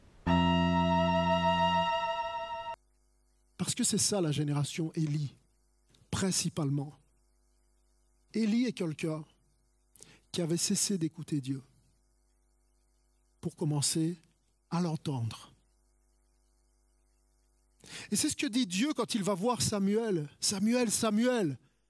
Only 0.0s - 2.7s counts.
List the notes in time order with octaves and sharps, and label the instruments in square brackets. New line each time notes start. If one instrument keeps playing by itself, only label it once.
[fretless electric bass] F2 [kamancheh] E5 A#5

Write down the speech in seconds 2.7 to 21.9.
Parce que c'est ça la génération Élie, principalement. Élie est quelqu'un qui avait cessé d'écouter Dieu pour commencer à l'entendre et c'est ce que dit Dieu quand il va voir Samuel. Samuel, Samuel.